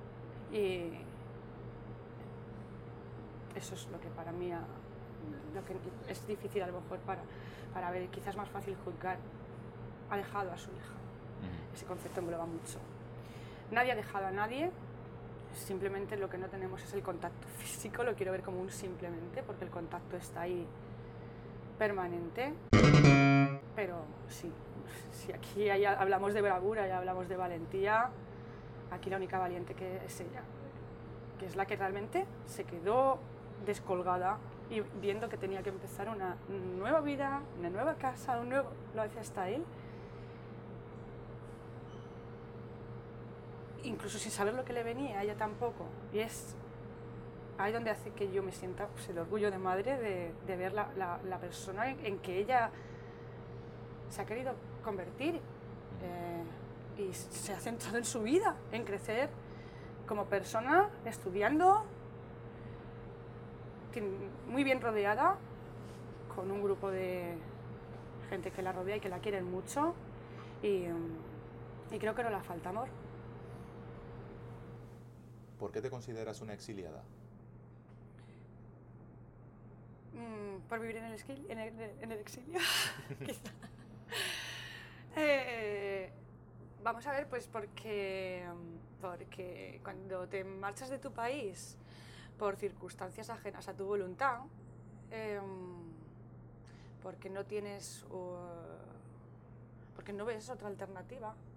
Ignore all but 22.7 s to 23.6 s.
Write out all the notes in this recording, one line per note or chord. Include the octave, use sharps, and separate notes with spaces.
G2
D3
D3
C#3